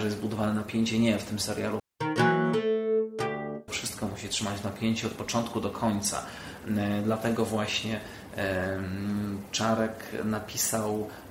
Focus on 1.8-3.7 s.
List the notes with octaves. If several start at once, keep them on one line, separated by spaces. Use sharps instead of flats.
D#3
E3 F#3 A#3
A3
D2 G4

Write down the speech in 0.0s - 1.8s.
że jest budowane napięcie. Nie, w tym serialu